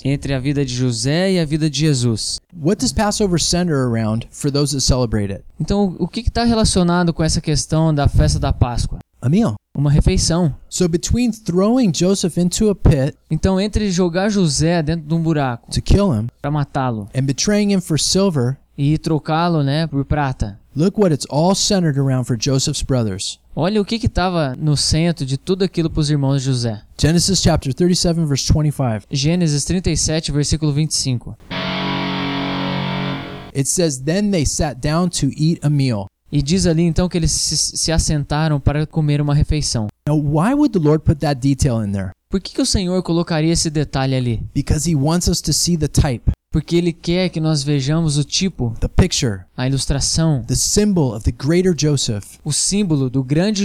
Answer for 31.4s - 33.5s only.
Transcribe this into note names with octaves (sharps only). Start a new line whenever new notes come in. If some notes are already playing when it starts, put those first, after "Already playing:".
F#2 C#3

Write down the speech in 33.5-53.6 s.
It says then they sat down to eat a meal. E diz ali então que eles se, se assentaram para comer uma refeição. Now why would the Lord put that detail in there? Por que, que o Senhor colocaria esse detalhe ali? Because he wants us to see the type, Porque Ele quer que nós vejamos o tipo, the picture, a ilustração, the symbol of the greater Joseph, o símbolo do grande